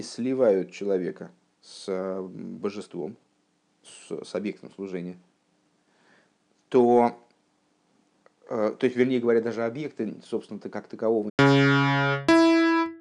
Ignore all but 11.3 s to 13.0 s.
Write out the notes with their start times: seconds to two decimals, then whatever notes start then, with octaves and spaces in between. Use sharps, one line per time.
11.39 C#3
12.28 E4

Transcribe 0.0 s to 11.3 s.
сливают человека с э, божеством, с, с объектом служения, то, э, то есть, вернее говоря, даже объекта, собственно-то, как такового